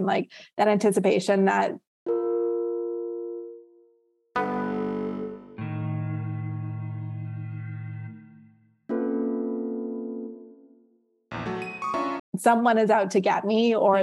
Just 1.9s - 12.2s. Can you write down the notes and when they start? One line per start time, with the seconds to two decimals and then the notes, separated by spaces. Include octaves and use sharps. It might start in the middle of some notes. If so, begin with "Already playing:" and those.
2.06 F4 A#4
4.36 G1 B3 A4
5.58 A2 D#3
8.89 A#3 C4 C#4 F4 A4 B4
11.31 A#1 E2
11.46 F#3 A3
11.62 D#7
11.82 C#6 D#6
11.94 C#4 D4 F4 E5 A#5 C#6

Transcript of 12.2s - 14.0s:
someone is out to get me or yeah.